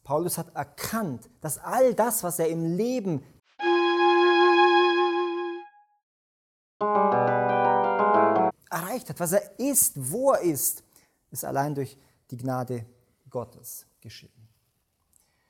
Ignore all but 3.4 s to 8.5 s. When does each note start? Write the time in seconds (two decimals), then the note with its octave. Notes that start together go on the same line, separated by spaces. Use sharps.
3.63 F4 G#5
6.81 G#3
6.95 G3
7.12 B2
7.27 B4
7.49 G5
7.64 A#5
7.84 F5
7.99 G#3
8.14 A2
8.35 F#3